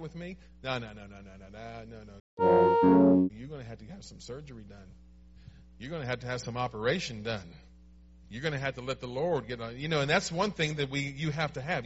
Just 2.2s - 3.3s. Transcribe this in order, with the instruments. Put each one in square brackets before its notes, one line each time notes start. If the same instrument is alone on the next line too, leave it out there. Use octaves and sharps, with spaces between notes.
[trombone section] F#2 F3 [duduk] A#4
[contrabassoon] F#2 [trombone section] C#3 A3 C#4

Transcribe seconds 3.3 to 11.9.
You're going to have to have some surgery done. You're going to have to have some operation done. You're going to have to let the Lord get on, you know, and that's one thing that we, you have to have.